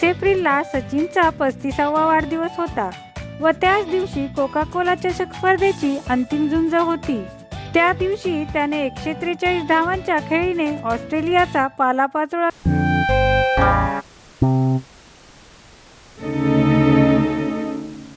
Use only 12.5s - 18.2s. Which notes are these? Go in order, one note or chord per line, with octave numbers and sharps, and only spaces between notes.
F2 D3 G5
G1 C5
A1 E2 C#3 G3
C3
D2 C#3 C#4 D#4 A4 D#5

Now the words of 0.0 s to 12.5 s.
एप्रिलला सचिनचा पस्तीसावा वाढदिवस होता व त्याच दिवशी कोका कोला चषक स्पर्धेची अंतिम झुंज होती. त्या दिवशी त्याने एकशे त्रेचाळीस धावांच्या खेळीने ऑस्ट्रेलियाचा पालापाचोळा